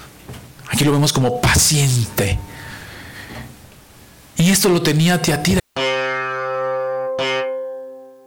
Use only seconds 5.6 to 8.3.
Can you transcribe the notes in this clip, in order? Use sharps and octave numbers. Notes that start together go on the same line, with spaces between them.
C3
C3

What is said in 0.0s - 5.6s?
Aquí lo vemos como paciente y esto lo tenía Teatira.